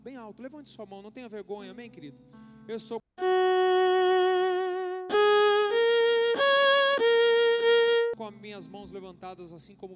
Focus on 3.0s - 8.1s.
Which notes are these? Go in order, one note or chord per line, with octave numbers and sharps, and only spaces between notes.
F#4
G#4
A#4
C#5
A#4
A#4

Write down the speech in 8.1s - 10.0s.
com as minhas mãos levantadas assim como